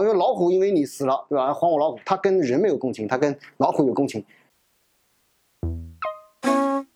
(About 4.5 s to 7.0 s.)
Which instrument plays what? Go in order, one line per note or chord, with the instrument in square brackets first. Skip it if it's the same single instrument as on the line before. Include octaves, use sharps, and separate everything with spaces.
[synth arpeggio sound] E2
D#5 C6 D#6
[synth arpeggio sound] B3 E4 [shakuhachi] C#4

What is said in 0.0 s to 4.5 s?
因为老虎因为你死了，对吧？还我老虎，他跟人没有共情，他跟老虎有共情。